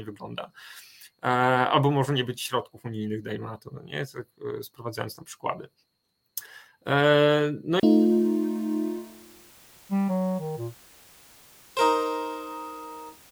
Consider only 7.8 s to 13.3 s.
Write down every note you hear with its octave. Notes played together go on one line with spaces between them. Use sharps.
A3 D#4 F4
G3
F#3
D#3
A#2
D#4 A#4 C5